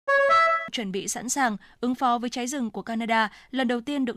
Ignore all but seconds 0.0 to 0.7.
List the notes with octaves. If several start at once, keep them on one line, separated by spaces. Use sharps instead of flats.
C#5
C#5
E5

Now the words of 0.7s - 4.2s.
chuẩn bị sẵn sàng ứng phó với cháy rừng của Canada lần đầu tiên được